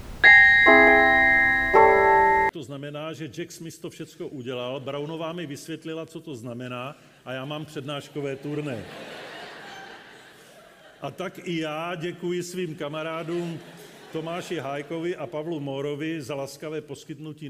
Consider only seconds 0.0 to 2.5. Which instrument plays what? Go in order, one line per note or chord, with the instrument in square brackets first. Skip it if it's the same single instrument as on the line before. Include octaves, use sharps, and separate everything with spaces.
[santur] G5 G#5 [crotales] G#6 A#6 C7
[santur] C4 E4 G#4
G5
G3 A4 C#5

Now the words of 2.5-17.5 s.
to znamená, že Jack Smith to všechno udělal, Brownová mi vysvětlila, co to znamená a já mám přednáškové turné. A tak i já děkuji svým kamarádům Tomáši Hájkovi a Pavlu Morovi za laskavé poskytnutí